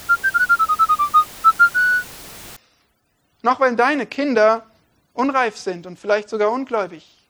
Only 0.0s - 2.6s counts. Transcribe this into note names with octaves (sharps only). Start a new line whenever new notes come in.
F6
G6
F6
F#6
F6
E6
D#6
E6
D#6
D6
D#6
E6
F6
F#6